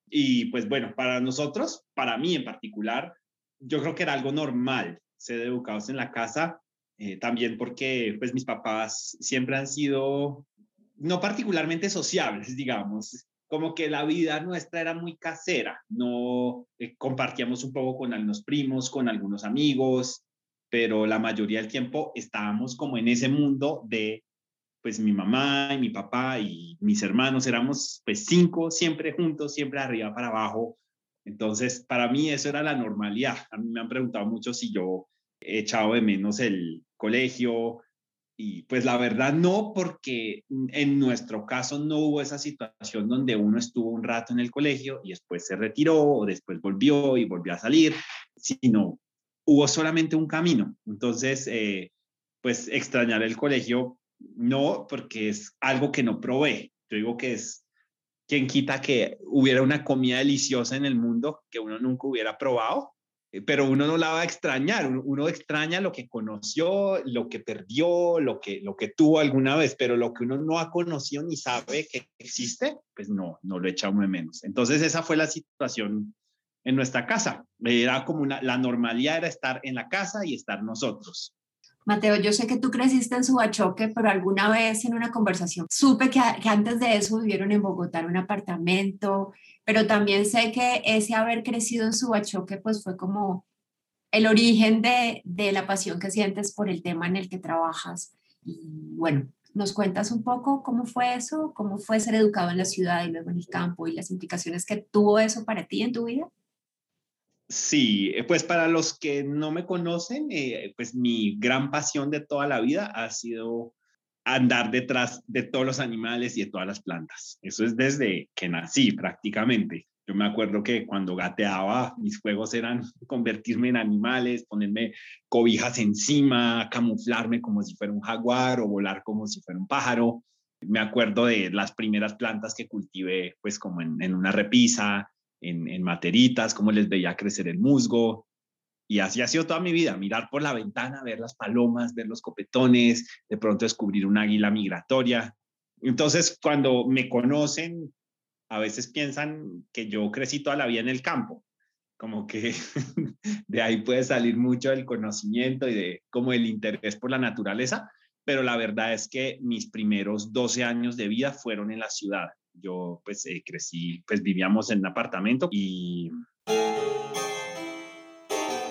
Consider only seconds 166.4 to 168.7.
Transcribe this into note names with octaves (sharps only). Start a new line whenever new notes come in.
A2 A3 F5 G#5
C#3
C5 D#5 G5 A5 C6 C#6
E4
D#4 E4 G4 A4 C5 C#5
B3 G5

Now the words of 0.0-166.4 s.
y pues bueno, para nosotros, para mí en particular, yo creo que era algo normal ser educados en la casa, eh, también porque pues mis papás siempre han sido no particularmente sociables, digamos, como que la vida nuestra era muy casera, no eh, compartíamos un poco con algunos primos, con algunos amigos, pero la mayoría del tiempo estábamos como en ese mundo de pues mi mamá y mi papá y mis hermanos éramos pues cinco siempre juntos, siempre arriba para abajo. Entonces, para mí eso era la normalidad. A mí me han preguntado mucho si yo he echado de menos el colegio. Y pues la verdad no, porque en nuestro caso no hubo esa situación donde uno estuvo un rato en el colegio y después se retiró o después volvió y volvió a salir, sino hubo solamente un camino. Entonces, eh, pues extrañar el colegio no, porque es algo que no probé. Yo digo que es quien quita que hubiera una comida deliciosa en el mundo que uno nunca hubiera probado eh, pero uno no la va a extrañar, uno, extraña lo que conoció, lo que perdió, lo que, lo que tuvo alguna vez, pero lo que uno no ha conocido ni sabe que existe, pues no, no lo echa uno de menos. Entonces esa fue la situación en nuestra casa. Era como una, la normalidad era estar en la casa y estar nosotros. Mateo, yo sé que tú creciste en Subachoque, pero alguna vez en una conversación supe que, que, antes de eso vivieron en Bogotá en un apartamento, pero también sé que ese haber crecido en Subachoque pues fue como el origen de, de la pasión que sientes por el tema en el que trabajas. Y bueno, ¿nos cuentas un poco cómo fue eso? ¿Cómo fue ser educado en la ciudad y luego en el campo y las implicaciones que tuvo eso para ti en tu vida? Sí, eh, pues para los que no me conocen, eh, pues mi gran pasión de toda la vida ha sido andar detrás de todos los animales y de todas las plantas. Eso es desde que nací prácticamente. Yo me acuerdo que cuando gateaba, mis juegos eran convertirme en animales, ponerme cobijas encima, camuflarme como si fuera un jaguar o volar como si fuera un pájaro. Me acuerdo de las primeras plantas que cultivé, pues como en, en una repisa, en, materitas, cómo les veía crecer el musgo. Y así ha sido toda mi vida, mirar por la ventana, ver las palomas, ver los copetones, de pronto descubrir un águila migratoria. Entonces, cuando me conocen, a veces piensan que yo crecí toda la vida en el campo, como que de ahí puede salir mucho del conocimiento y de como el interés por la naturaleza, pero la verdad es que mis primeros 12 años de vida fueron en la ciudad. Yo pues eh, crecí, pues vivíamos en un apartamento y